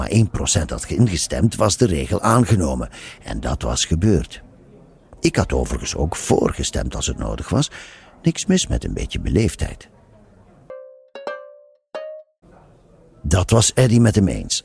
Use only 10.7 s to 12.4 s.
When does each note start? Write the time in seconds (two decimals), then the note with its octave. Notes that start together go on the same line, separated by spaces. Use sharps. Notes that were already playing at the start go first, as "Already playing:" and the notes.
Already playing: C5 D5
11.15 C#5
11.27 C5 D5
11.95 C#5 D#5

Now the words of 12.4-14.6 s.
Dat was Eddie met hem eens.